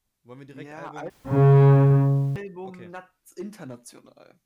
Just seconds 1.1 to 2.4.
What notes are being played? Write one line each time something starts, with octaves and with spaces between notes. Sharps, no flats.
C#3